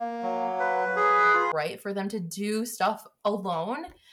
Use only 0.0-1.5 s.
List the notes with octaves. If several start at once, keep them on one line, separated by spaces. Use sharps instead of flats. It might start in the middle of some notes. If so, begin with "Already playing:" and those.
Already playing: A#3
F#3
B4
G#4
F4